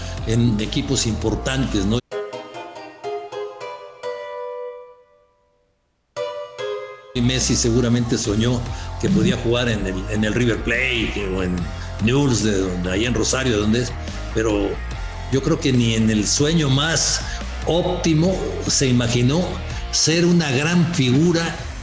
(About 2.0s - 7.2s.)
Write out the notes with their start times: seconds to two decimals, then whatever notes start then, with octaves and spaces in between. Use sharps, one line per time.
2.12 G#3 C4
2.33 C4 D#4
2.54 D4 F4
2.76 D#4 G4
3.04 F4 G#4
3.32 G#4 C5
3.61 B4 D5
4.03 B4 D5
6.16 B4 D5
6.58 G#4 C5